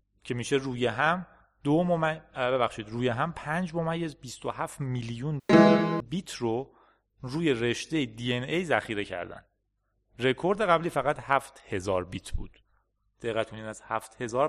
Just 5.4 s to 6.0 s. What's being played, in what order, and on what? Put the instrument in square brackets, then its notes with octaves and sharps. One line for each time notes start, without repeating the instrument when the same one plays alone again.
[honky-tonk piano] E3 G#3